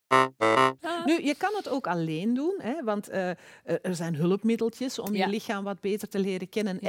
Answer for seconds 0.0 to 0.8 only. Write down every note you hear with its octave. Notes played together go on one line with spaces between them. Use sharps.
C3
A2
C3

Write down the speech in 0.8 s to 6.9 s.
Ja. Nu, je kan het ook alleen doen, hè, want eh, er zijn hulpmiddeltjes om Ja. je lichaam wat beter te leren kennen Ja.